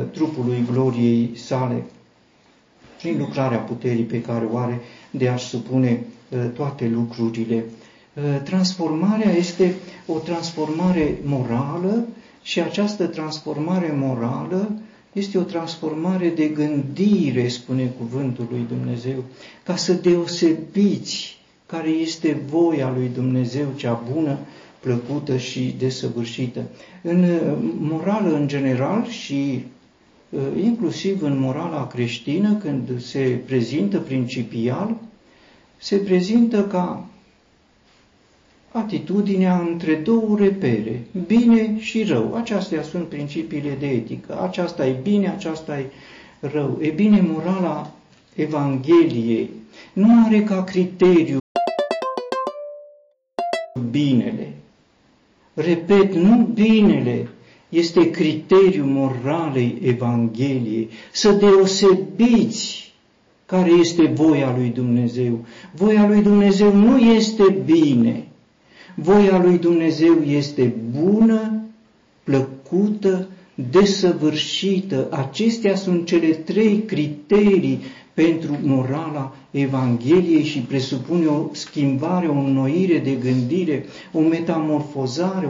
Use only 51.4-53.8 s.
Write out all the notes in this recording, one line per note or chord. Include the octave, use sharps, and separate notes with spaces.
F5
E5
D5
E5
C5
B4
C5
D5
F5
E5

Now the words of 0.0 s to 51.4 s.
trupului gloriei sale, prin lucrarea puterii pe care o are de a-și supune toate lucrurile. Transformarea este o transformare morală, și această transformare morală este o transformare de gândire, spune cuvântul lui Dumnezeu, ca să deosebiți care este voia lui Dumnezeu, cea bună, plăcută și desăvârșită. În uh, morală în general și uh, inclusiv în morala creștină, când se prezintă principial, se prezintă ca atitudinea între două repere, bine și rău. Acestea sunt principiile de etică. Aceasta e bine, aceasta e rău. E bine, morala Evangheliei nu are ca criteriu